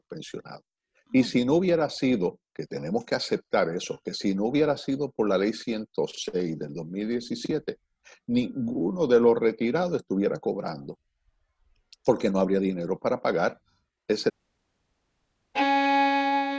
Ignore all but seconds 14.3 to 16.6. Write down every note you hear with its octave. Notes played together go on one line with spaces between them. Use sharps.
C#4 G#5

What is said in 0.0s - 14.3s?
pensionados. Y si no hubiera sido, que tenemos que aceptar eso, que si no hubiera sido por la ley 106 del 2017, ninguno de los retirados estuviera cobrando, porque no habría dinero para pagar. Esa